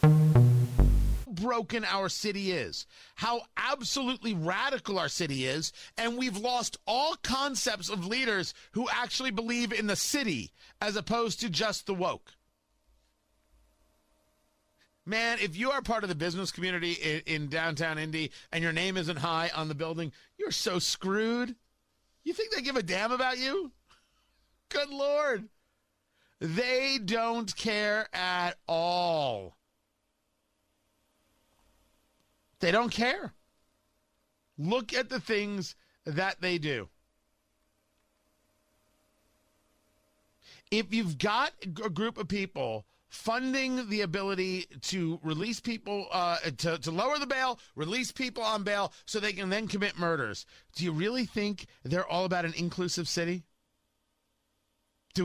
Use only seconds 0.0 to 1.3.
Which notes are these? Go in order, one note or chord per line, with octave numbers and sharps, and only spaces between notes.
D#3
B2
G1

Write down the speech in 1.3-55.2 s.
broken our city is, how absolutely radical our city is, and we've lost all concepts of leaders who actually believe in the city as opposed to just the woke. Man, if you are part of the business community in, in, downtown Indy and your name isn't high on the building, you're so screwed. You think they give a damn about you? Good Lord. They don't care at all. They don't care. Look at the things that they do. If you've got a group of people funding the ability to release people, uh, to, to lower the bail, release people on bail so they can then commit murders, do you really think they're all about an inclusive city? Do